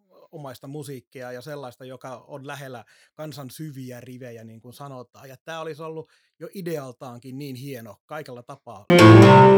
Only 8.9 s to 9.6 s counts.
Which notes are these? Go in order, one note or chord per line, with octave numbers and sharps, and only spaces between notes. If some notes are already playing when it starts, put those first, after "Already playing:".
Already playing: F3
A2
G3
C3